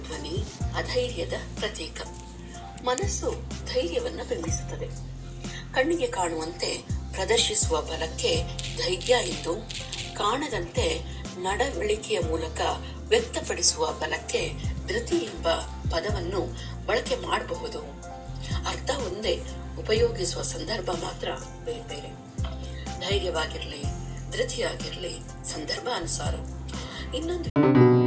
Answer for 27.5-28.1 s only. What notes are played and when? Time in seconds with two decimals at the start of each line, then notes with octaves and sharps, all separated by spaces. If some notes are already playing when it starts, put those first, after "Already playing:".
27.56 D3
27.63 C3 D4
27.75 B2
27.81 F#4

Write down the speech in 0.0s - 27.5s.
ಧ್ವನಿ, ಅಧೈರ್ಯದ ಪ್ರತೀಕ. ಮನಸ್ಸು ಧೈರ್ಯವನ್ನು ಬಿಂಬಿಸುತ್ತದೆ ಕಣ್ಣಿಗೆ ಕಾಣುವಂತೆ ಪ್ರದರ್ಶಿಸುವ ಬಲಕ್ಕೆ ಧೈರ್ಯ ಎಂದು ಕಾಣದಂತೆ ನಡವಳಿಕೆಯ ಮೂಲಕ ವ್ಯಕ್ತಪಡಿಸುವ ಬಲಕ್ಕೆ ಧೃತಿ ಎಂಬ ಪದವನ್ನು ಬಳಕೆ ಮಾಡಬಹುದು. ಅರ್ಥ ಒಂದೇ, ಉಪಯೋಗಿಸುವ ಸಂದರ್ಭ ಮಾತ್ರ ಬೇರೆ ಬೇರೆ. ಧೈರ್ಯವಾಗಿರಲಿ, ಧೃತಿಯಾಗಿರಲಿ, ಸಂದರ್ಭ ಅನುಸಾರ. ಇನ್ನೊಂದು